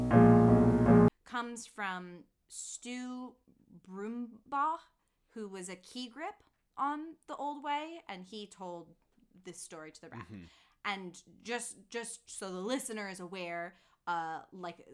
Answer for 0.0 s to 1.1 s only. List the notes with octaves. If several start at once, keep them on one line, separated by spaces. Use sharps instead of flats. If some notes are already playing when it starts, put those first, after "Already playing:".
Already playing: B1
A#2 F3 G#3
B1
A#2 F3 G#3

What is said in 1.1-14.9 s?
comes from Stu Brumbaugh, who was a key grip on the old way, and he told this story to the Wrap. And just just so the listener is aware, uh, like